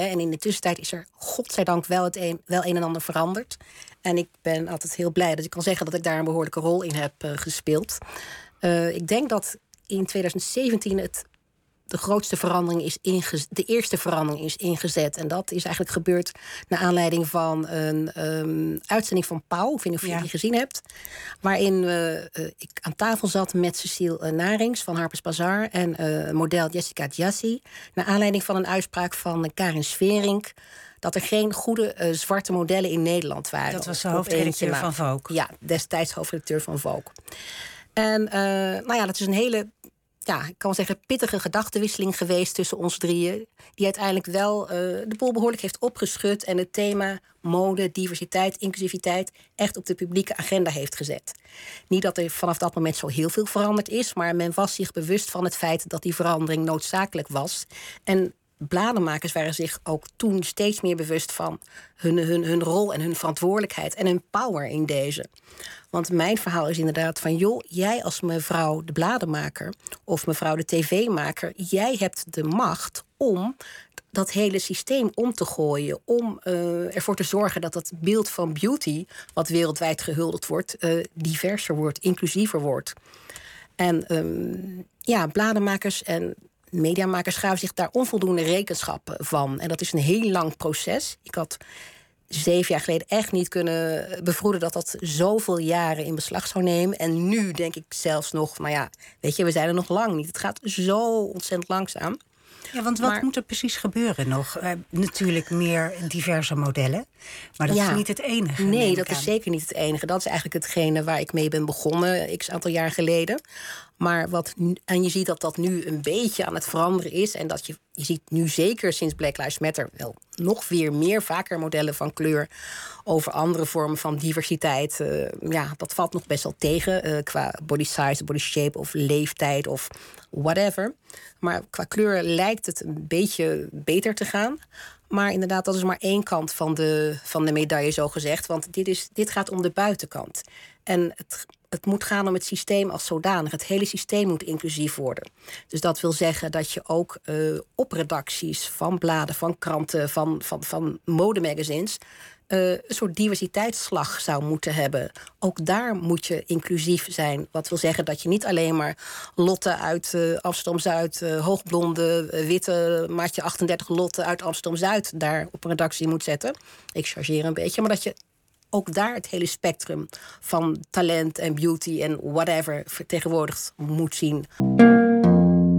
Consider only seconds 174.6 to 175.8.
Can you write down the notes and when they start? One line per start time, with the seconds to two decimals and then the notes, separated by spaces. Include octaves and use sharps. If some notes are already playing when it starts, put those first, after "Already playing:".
Already playing: C2
174.79 A#3
175.24 F2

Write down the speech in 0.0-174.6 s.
Hè. En in de tussentijd is er, godzijdank, wel het een, wel een en ander veranderd. En ik ben altijd heel blij dat ik kan zeggen dat ik daar een behoorlijke rol in heb uh, gespeeld. Uh, ik denk dat in 2017 het de grootste verandering is ingezet, de eerste verandering is ingezet. En dat is eigenlijk gebeurd naar aanleiding van een um, uitzending van Pauw. Ik weet niet of je ja. die gezien hebt. Waarin uh, uh, ik aan tafel zat met Cecile uh, Narings van Harper's Bazaar en model Jessica Jassi. Naar aanleiding van een uitspraak van Karin Sverink dat er geen goede uh, zwarte modellen in Nederland waren. Dat was de hoofdredacteur van Vogue. Ja, destijds hoofdredacteur van Vogue. En uh, nou ja, dat is een hele ja, ik kan zeggen, pittige gedachtenwisseling geweest tussen ons drieën. Die uiteindelijk wel uh, de boel behoorlijk heeft opgeschud. En het thema mode, diversiteit, inclusiviteit echt op de publieke agenda heeft gezet. Niet dat er vanaf dat moment zo heel veel veranderd is. Maar men was zich bewust van het feit dat die verandering noodzakelijk was. En bladenmakers waren zich ook toen steeds meer bewust van hun, hun, hun rol en hun verantwoordelijkheid en hun power in deze. Want mijn verhaal is inderdaad van, joh, jij als mevrouw de bladenmaker of mevrouw de tv-maker, jij hebt de macht om dat hele systeem om te gooien. Om uh, ervoor te zorgen dat dat beeld van beauty, wat wereldwijd gehuldigd wordt, uh, diverser wordt, inclusiever wordt. En um, ja, bladenmakers en mediamakers gaven zich daar onvoldoende rekenschap van. En dat is een heel lang proces. Ik had zeven jaar geleden echt niet kunnen bevroeden dat dat zoveel jaren in beslag zou nemen. En nu denk ik zelfs nog, nou ja, weet je, we zijn er nog lang niet. Het gaat zo ontzettend langzaam. Ja, want wat moet er precies gebeuren nog? Uh, natuurlijk meer diverse modellen. Maar dat is niet het enige. Nee, dat is zeker niet het enige. Dat is eigenlijk hetgene waar ik mee ben begonnen, x aantal jaar geleden. Maar wat, en je ziet dat dat nu een beetje aan het veranderen is. En dat je, je ziet nu zeker sinds Black Lives Matter wel nog weer meer vaker modellen van kleur over andere vormen van diversiteit. Uh, ja, dat valt nog best wel tegen uh, qua body size, body shape of leeftijd of whatever. Maar qua kleur lijkt het een beetje beter te gaan. Maar inderdaad, dat is maar één kant van de, van de medaille, zo gezegd. Want dit, is, dit gaat om de buitenkant. En het, het moet gaan om het systeem als zodanig. Het hele systeem moet inclusief worden. Dus dat wil zeggen dat je ook uh, op redacties van bladen, van kranten, van, van, van modemagazines. Uh, een soort diversiteitsslag zou moeten hebben. Ook daar moet je inclusief zijn. Wat wil zeggen dat je niet alleen maar Lotte uit uh, Amsterdam-Zuid... Hoogblonde, witte, maatje 38 Lotte uit Amsterdam-Zuid... daar op een redactie moet zetten. Ik chargeer een beetje. Maar dat je ook daar het hele spectrum van talent en beauty en whatever vertegenwoordigd moet zien.